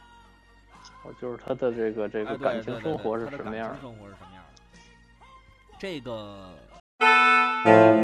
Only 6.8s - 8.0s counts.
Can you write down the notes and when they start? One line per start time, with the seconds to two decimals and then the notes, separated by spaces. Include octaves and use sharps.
7.01 B3 A4
7.66 A2 F3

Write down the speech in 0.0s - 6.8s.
哦，就是他的这个这个感情生活是什么样感情？生活是什么样的？这个